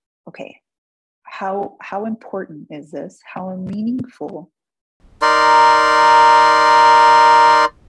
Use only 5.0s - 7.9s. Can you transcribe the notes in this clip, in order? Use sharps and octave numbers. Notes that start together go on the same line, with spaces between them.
D#4 A#4 D5 C6